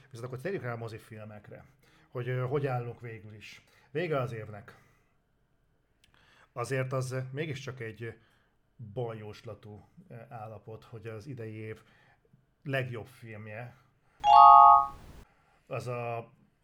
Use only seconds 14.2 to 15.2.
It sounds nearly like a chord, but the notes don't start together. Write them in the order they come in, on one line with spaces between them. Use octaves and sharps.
G#5 F5 A5 C#6 D#6